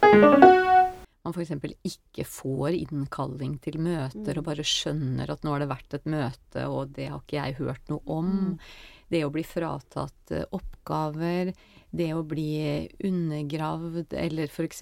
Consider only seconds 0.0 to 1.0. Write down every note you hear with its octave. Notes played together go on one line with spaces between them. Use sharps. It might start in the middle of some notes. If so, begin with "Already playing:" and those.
G#4
G#3
D4
C#4
F#4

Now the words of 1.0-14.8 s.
man f.eks. ikke får innkalling til møter og bare skjønner at nå har det vært et møte, og det har ikke jeg hørt noe om. Det å bli fratatt eh, oppgaver, det å bli undergravd, eller f.eks.